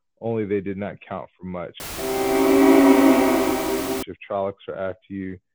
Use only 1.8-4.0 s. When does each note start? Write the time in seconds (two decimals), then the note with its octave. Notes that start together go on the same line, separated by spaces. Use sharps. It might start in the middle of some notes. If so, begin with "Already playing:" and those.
1.96 C4 C#4 D#4 E4 F#4 G4